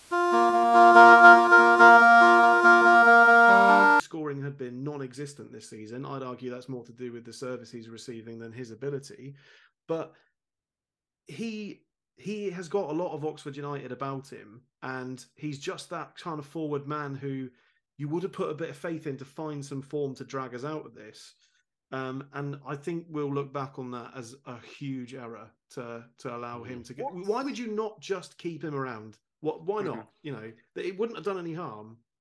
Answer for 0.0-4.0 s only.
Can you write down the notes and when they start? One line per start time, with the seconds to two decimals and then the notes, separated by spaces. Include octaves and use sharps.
0.11 F4
0.32 A#3
0.53 A#3
0.74 F4
0.95 A#3 A#4
1.16 F4
1.23 A#4
1.37 F4
1.51 A#4
1.58 A#3
1.79 A#3 A#4
2.01 A#3
2.21 F4
2.42 F4
2.63 A#3 A#4
2.85 A#3
3.06 A#3
3.27 A#3
3.48 G3
3.68 D4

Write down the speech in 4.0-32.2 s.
scoring had been non-existent this season. I'd argue that's more to do with the service he's receiving than his ability, but he he has got a lot of Oxford United about him, and he's just that kind of forward man who you would have put a bit of faith in to find some form to drag us out of this. Um, and I think we'll look back on that as a huge error to to allow him to get. What? Why would you not just keep him around? What? Why not? You know, it wouldn't have done any harm.